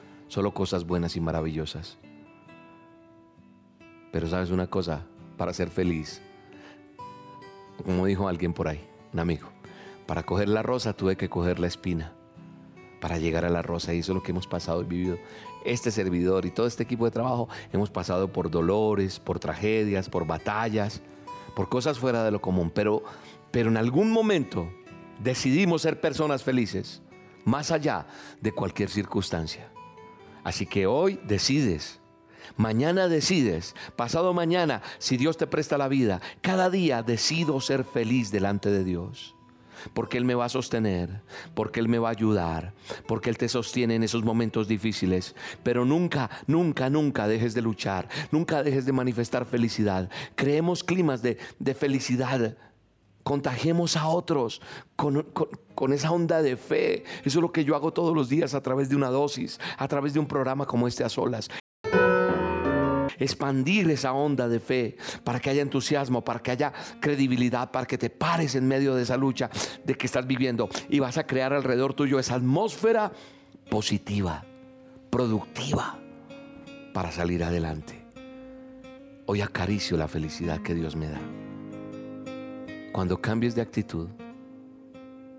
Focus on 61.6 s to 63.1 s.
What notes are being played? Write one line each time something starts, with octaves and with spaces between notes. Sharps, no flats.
A4
F#3 B4
E2
C#3 D5
C#5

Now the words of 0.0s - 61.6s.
solo cosas buenas y maravillosas. Pero sabes una cosa, para ser feliz, como dijo alguien por ahí, un amigo, para coger la rosa tuve que coger la espina para llegar a la rosa y eso es lo que hemos pasado y vivido. Este servidor y todo este equipo de trabajo hemos pasado por dolores, por tragedias, por batallas, por cosas fuera de lo común, pero, pero en algún momento decidimos ser personas felices, más allá de cualquier circunstancia. Así que hoy decides Mañana decides, pasado mañana, si Dios te presta la vida, cada día decido ser feliz delante de Dios. Porque Él me va a sostener, porque Él me va a ayudar, porque Él te sostiene en esos momentos difíciles. Pero nunca, nunca, nunca dejes de luchar, nunca dejes de manifestar felicidad. Creemos climas de, de felicidad contagiemos a otros con, esa onda de fe. Eso es lo que yo hago todos los días a través de una dosis, a través de un programa como este a solas.